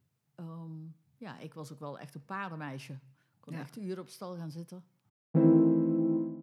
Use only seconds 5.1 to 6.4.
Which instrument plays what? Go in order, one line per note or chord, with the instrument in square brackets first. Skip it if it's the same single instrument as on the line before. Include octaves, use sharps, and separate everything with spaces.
[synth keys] D#3 E3 A3 C4 E4 C5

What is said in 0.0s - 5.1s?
ehm, ja, ik was ook wel echt een paardenmeisje. Ik kon Ja. echt uren op stal gaan zitten.